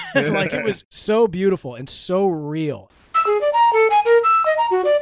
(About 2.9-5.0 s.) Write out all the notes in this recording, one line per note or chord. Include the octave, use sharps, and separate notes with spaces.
E6
G#4
D5
A#5
A4
G#5
A#4
E6
D#5
A#5
F#4
D5